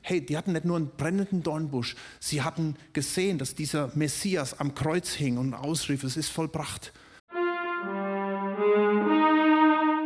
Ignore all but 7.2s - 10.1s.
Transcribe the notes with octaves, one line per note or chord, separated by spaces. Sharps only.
F4
G3
G#3
D#4